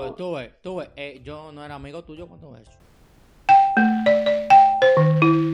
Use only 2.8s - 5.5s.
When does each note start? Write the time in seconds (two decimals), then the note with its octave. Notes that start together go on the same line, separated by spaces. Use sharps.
3.49 G5
3.77 A3
4.06 D5
4.26 D5
4.50 G5
4.82 C5
4.97 D#3
5.22 E4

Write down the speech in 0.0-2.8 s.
el- Tú, tú ves, tú ves, eh, yo no era amigo tuyo cuando eso.